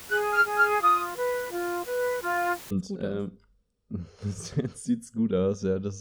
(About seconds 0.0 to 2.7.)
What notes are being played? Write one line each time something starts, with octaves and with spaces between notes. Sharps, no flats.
G#4 F#6
F6
G#4
F6
F4 D#6
B4
F4
B4
F4